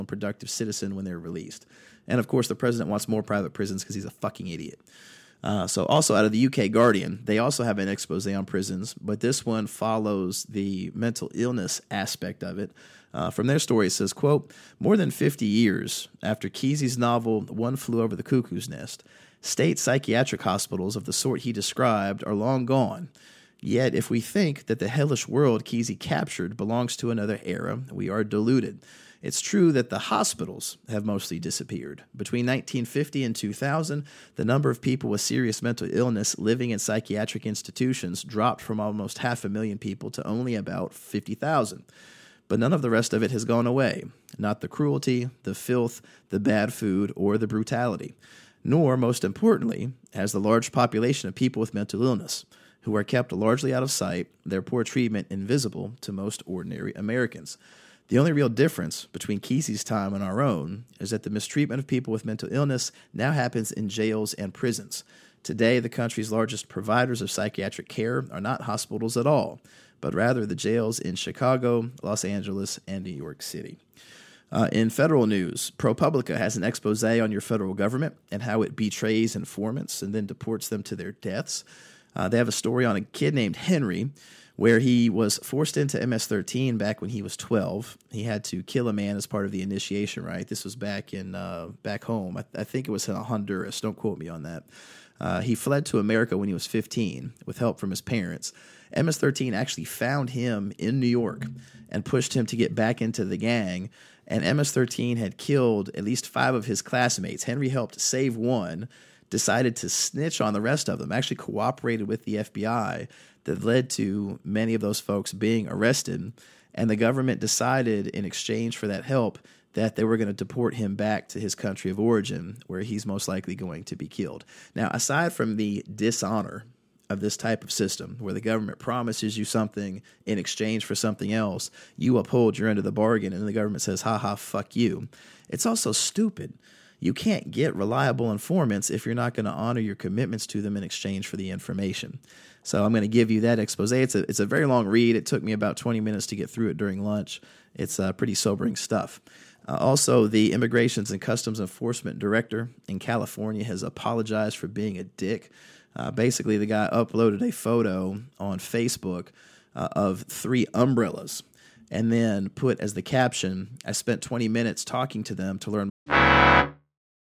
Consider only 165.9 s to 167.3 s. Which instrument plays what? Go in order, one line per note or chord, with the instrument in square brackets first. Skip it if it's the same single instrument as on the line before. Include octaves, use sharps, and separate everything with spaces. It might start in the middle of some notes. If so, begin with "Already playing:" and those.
[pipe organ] D2 C#3 F#3 B3 E4